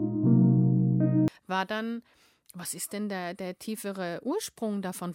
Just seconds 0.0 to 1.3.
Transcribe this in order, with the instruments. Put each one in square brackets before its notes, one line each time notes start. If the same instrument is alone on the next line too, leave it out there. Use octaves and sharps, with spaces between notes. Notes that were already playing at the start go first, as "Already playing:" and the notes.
Already playing: [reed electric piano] A#2 G#3 D#4 F4
C3 F#3 A#3
D#4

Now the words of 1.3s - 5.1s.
war dann was ist denn der, der tiefere Ursprung davon?